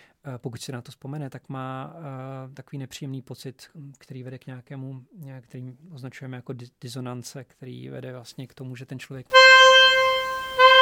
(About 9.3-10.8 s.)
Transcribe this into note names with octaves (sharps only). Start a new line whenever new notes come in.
C5
C5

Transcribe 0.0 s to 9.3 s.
eh, pokud se na to vzpomene, tak má takový nepříjemný pocit, který vede k nějakému, který označujeme jako disonance, který vede vlastně k tomu, že ten člověk